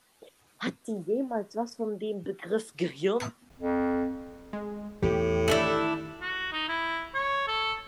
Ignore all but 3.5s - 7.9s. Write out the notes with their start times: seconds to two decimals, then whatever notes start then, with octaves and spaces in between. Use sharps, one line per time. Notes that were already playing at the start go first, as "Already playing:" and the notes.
3.59 F2
4.53 G#3
5.03 E2 A2 G4
5.48 D#3 A3 D4 E4
6.21 F#4
6.52 D#4
6.69 E4
7.14 C#5
7.48 A4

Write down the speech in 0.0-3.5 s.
Hat die jemals was von dem Begriff Gehirn